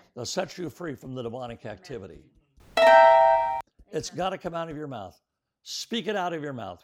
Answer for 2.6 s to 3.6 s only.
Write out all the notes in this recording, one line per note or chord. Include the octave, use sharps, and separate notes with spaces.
E5 G5 A#5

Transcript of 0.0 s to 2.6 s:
that sets you free from the demonic activity.